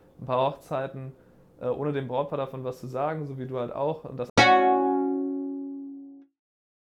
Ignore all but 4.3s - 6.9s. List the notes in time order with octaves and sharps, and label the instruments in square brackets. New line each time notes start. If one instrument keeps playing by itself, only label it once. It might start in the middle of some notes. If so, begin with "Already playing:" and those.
[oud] C#4 F#4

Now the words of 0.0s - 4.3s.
ein paar Hochzeiten, äh, ohne dem Brautpaar davon was zu sagen, so wie du halt auch, und das